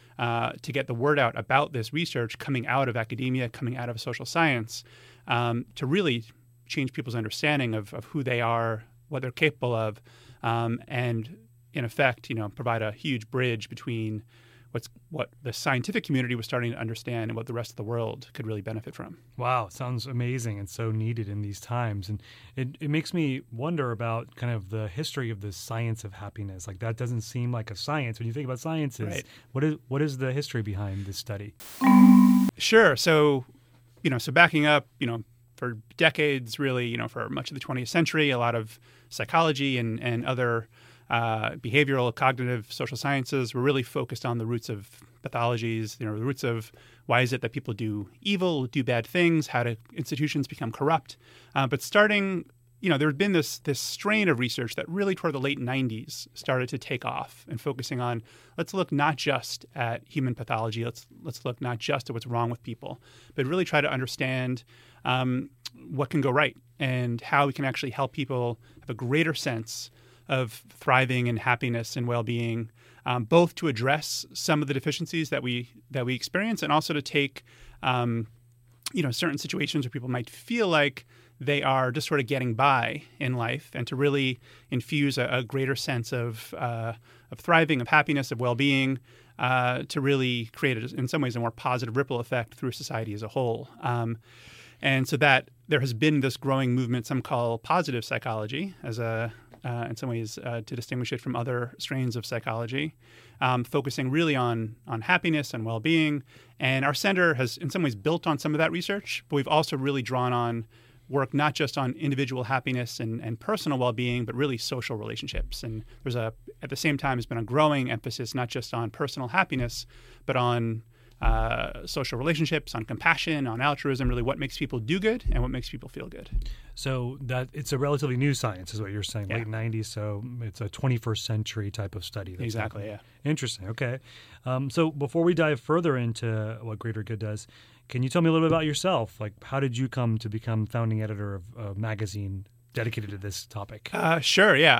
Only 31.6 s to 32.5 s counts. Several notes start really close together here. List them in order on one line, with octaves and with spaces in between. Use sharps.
C4 G3 B3